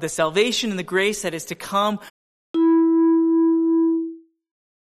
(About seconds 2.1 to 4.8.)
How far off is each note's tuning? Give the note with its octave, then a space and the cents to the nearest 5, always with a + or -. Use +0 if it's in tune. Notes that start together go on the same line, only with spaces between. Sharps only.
E4 -5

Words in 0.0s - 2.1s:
the salvation and the grace that is to come